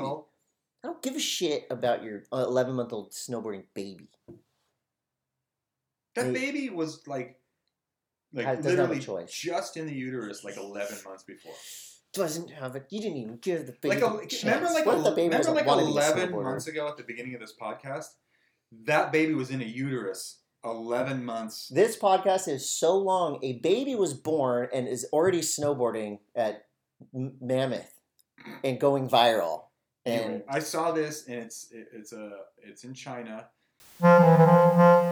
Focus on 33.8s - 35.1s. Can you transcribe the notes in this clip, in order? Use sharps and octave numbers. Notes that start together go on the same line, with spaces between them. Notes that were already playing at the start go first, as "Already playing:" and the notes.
F3
F3
E3
E3
F3
F3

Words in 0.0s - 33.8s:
old? I don't give a shit about your uh, 11 month old snowboarding baby. That Hey. baby was like, like Has- doesn't have a literally just in the uterus, like eleven months before. Doesn't have it. You didn't even give the baby Like, a, a chance. remember, like, what a, the baby remember like want to be a eleven months ago at the beginning of this podcast, that baby was in a uterus. Eleven months. This podcast is so long. A baby was born and is already snowboarding at Mammoth and going viral. And Anyway, I saw this, and it's it, it's a it's in China,